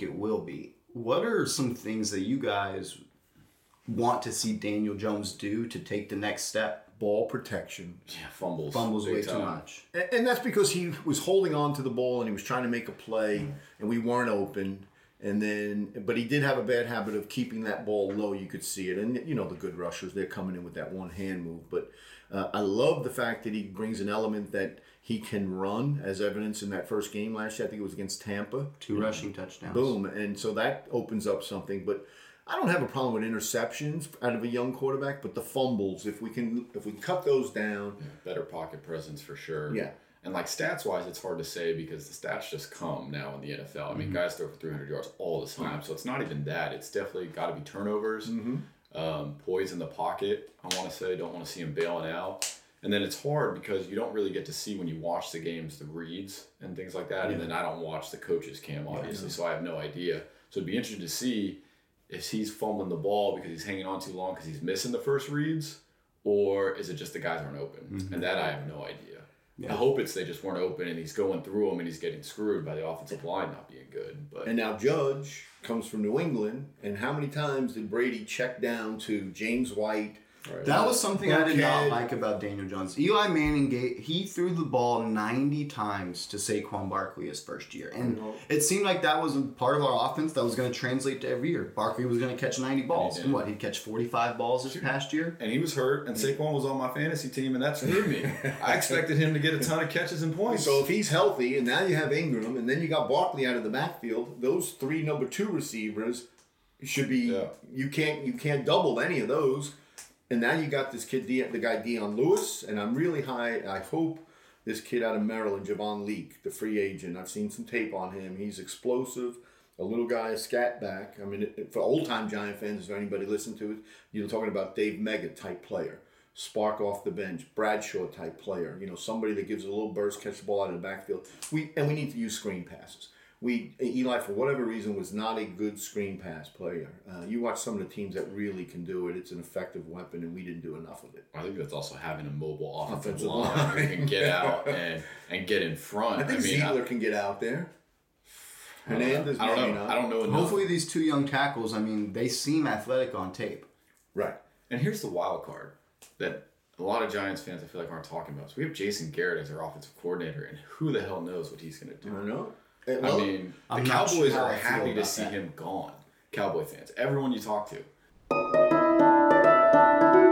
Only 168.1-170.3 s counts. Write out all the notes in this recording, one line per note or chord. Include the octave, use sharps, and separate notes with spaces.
D#6
D#5
E4
D4
D5
E5
D4
E4
F#4